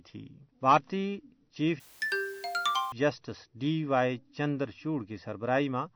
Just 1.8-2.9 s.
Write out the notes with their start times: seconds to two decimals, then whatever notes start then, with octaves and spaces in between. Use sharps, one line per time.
2.02 A6
2.12 G4 G6
2.44 F5
2.55 F6
2.66 D6
2.75 G5 C6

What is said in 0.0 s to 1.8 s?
تھی۔ بھارتی chief